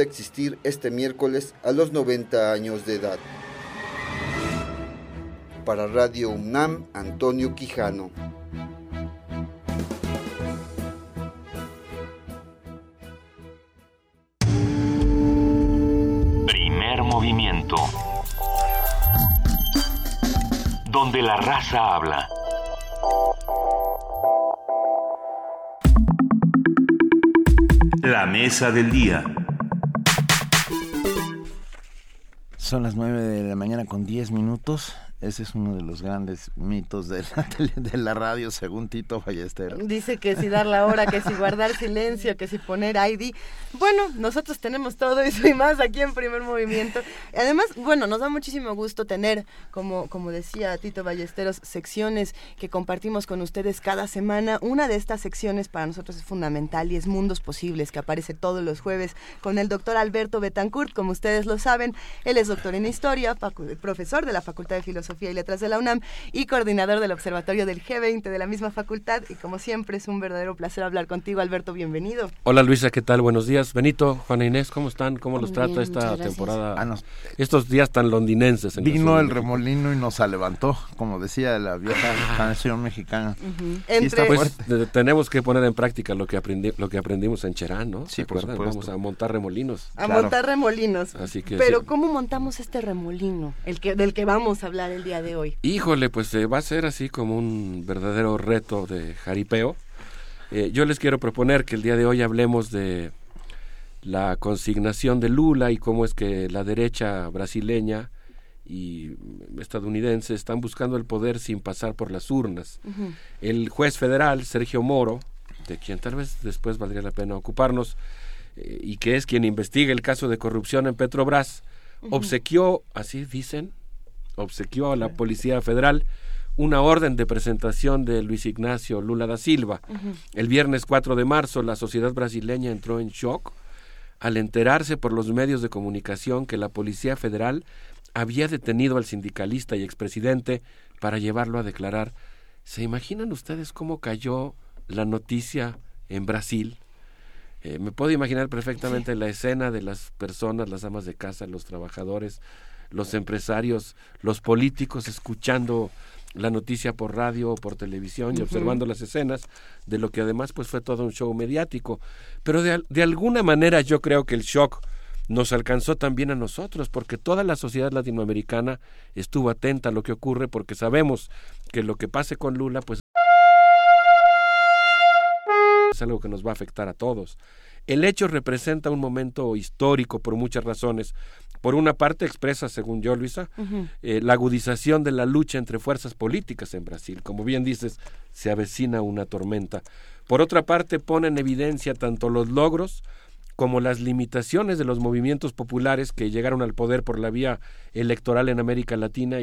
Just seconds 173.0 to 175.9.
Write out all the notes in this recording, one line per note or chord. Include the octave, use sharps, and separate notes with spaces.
F5
F5
G#4